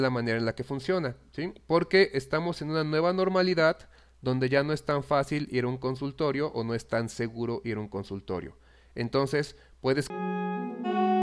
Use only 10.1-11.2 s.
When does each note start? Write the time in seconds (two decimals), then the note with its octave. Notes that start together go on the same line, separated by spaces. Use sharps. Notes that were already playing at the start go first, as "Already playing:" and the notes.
Already playing: F#3 G#4
10.57 B3
10.70 A3
10.84 G#3 F#4